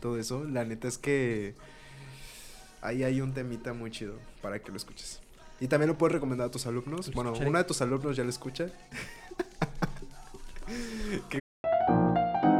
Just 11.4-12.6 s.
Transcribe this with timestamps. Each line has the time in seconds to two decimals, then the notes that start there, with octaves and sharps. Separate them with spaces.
11.64 E5
11.72 F5
11.80 F#5
11.87 B1 A#2 F3 A#3 G5
12.16 F5
12.34 G5
12.43 E3 G#3 C4 D#4 F#5